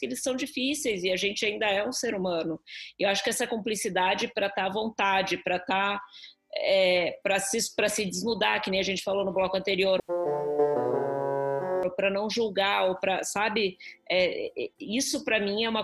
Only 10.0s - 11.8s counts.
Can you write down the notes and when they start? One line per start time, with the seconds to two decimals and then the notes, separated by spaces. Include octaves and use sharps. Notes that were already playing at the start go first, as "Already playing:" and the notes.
10.09 F3
10.25 D3
10.59 D3
10.76 B2
10.93 C#3
11.61 F#3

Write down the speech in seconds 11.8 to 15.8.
ou para não julgar, ou para, sabe? É, isso para mim é uma